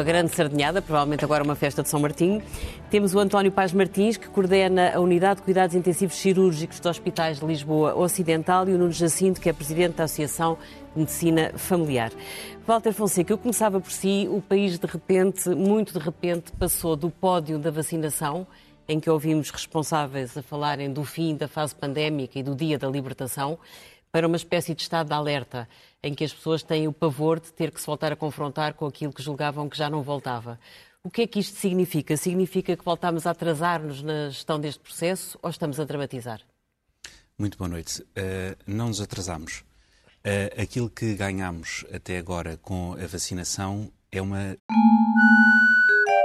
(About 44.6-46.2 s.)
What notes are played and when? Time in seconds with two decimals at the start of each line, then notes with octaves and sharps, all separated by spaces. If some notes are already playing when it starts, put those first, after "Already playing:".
44.69 A3 A#3 G#5
45.17 F#6
45.89 G#4
46.07 D5 F5 G5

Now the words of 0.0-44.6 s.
grande sardinhada, provavelmente agora uma festa de São Martinho. Temos o António Paz Martins, que coordena a Unidade de Cuidados Intensivos Cirúrgicos dos Hospitais de Lisboa Ocidental, e o Nuno Jacinto, que é presidente da Associação de Medicina Familiar. Walter Fonseca, eu começava por si, o país de repente, muito de repente, passou do pódio da vacinação, em que ouvimos responsáveis a falarem do fim da fase pandémica e do dia da libertação, para uma espécie de estado de alerta, em que as pessoas têm o pavor de ter que se voltar a confrontar com aquilo que julgavam que já não voltava. O que é que isto significa? Significa que voltamos a atrasar-nos na gestão deste processo ou estamos a dramatizar? Muito boa noite. Uh, não nos atrasamos. Uh, aquilo que ganhamos até agora com a vacinação é uma